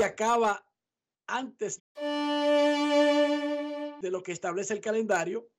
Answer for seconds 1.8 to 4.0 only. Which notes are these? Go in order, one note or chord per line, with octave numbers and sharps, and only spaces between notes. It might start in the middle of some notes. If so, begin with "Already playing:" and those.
D4 D5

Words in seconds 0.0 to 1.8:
acaba antes